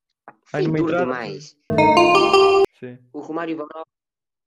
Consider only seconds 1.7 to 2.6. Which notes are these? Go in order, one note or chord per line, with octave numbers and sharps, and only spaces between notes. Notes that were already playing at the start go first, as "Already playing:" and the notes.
Already playing: G2 D#3 A3
D#4
F4
G4
G4